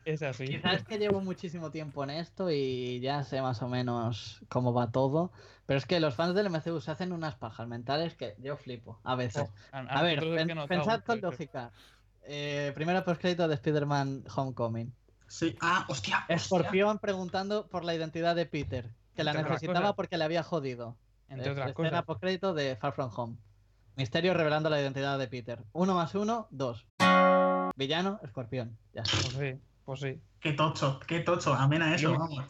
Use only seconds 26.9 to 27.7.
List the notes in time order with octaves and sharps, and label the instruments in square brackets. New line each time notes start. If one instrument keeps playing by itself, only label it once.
[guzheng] F#3 C#4 D#5 F5 F#5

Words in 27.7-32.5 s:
Villano, escorpión. Ya. Pues sí, pues sí. Qué tocho, qué tocho. Amén a eso, vamos.